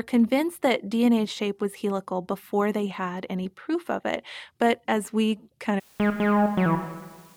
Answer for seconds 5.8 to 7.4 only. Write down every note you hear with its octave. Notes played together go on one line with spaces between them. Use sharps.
G#3
G#3
F#3
E3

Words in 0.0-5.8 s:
convinced that dna's shape was helical before they had any proof of it. But as we kind